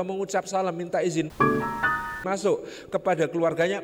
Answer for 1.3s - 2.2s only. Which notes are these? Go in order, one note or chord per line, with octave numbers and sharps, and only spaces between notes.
B2 D3 A3 D6 G#6
A#5 E6
A#5 D#6 F#6 A6